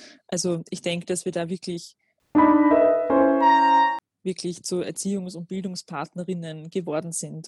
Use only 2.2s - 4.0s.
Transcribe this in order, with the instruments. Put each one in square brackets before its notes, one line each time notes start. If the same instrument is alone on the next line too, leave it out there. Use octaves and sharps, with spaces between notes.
[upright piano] D4 D#4 B5
B4 D#5 E5
C#4 E4 C5
[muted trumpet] A#5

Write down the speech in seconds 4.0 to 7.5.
wirklich zu Erziehungs- und Bildungspartnerinnen geworden sind.